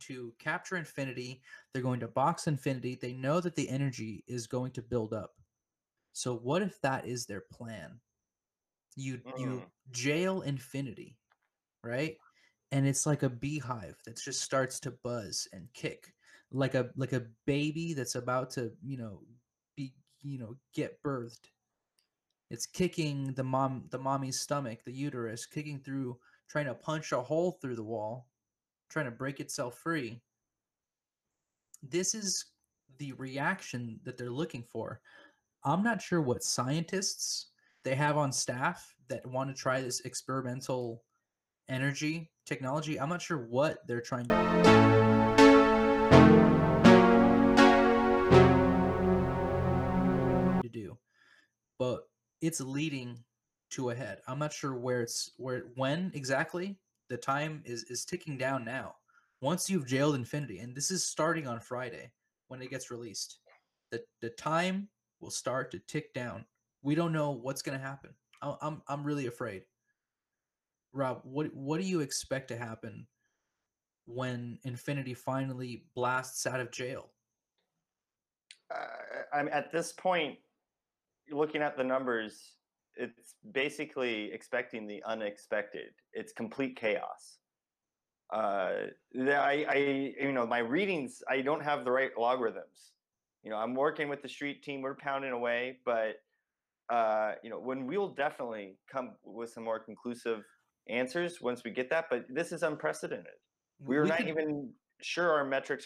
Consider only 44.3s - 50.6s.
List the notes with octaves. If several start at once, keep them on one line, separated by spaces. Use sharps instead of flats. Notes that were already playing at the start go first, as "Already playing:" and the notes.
Already playing: F3 A3 D#4 A4 D#5
A2 A3 C#4 A4
A3 C#4 A4
F2 C3 D#3 A3
A#2 F#3 A#3 C#4
A#3 C#4 F#4
F2 C3 F#3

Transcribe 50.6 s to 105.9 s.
to do, but it's leading to a head. I'm not sure where it's where when exactly. The time is is ticking down now. Once you've jailed Infinity, and this is starting on Friday when it gets released, the the time will start to tick down. We don't know what's going to happen. I- I'm I'm really afraid. Rob, what what do you expect to happen when Infinity finally blasts out of jail? uh, I'm at this point looking at the numbers. It's basically expecting the unexpected. It's complete chaos. Uh, I, I, you know, my readings. I don't have the right logarithms. You know, I'm working with the street team. We're pounding away, but uh, you know, when we'll definitely come with some more conclusive answers once we get that. But this is unprecedented. We're We not could- even sure our metrics